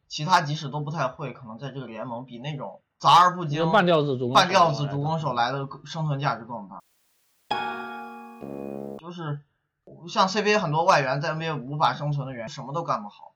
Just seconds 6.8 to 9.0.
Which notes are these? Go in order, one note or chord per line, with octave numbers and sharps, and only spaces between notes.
A#3 F#4 G#5
C#2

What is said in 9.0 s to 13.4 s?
就是 像 CBA 很多外援在 NBA 无法生存的原因，什么都干不好。